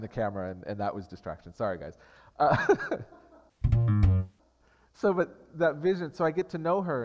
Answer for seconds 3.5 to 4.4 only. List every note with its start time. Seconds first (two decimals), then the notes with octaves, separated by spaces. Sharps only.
3.64 B2
3.72 A#2
3.87 G#2
4.03 F#2